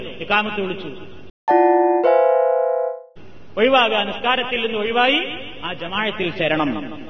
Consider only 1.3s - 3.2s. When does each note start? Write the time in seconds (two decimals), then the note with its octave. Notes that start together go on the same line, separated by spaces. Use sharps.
1.48 E4 F4 D5 F#5 A5
2.04 B4 C5 E5 F5 G#5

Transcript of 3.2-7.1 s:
ഒഴിവാകുക നിസ്കാരത്തിൽ നിന്ന് ഒഴിവായി ആ ജമാഴത്തിൽ ചേരണം.